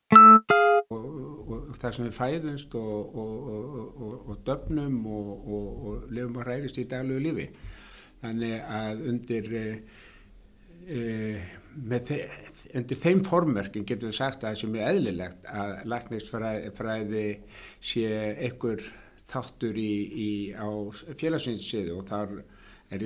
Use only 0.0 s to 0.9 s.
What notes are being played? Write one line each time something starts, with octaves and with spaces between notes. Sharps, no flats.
A3 E6
G#4 F5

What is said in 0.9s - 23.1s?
og, og, og það sem við fæðumst og döfnum og lifum og ræðist í daglegu lífi. Þannig að undir Þe undir þeim formörkin getum við sagt að það sé mjög eðlilegt að læknisfræði sé einhver þáttur í, í, á félagsvinnsið og þar er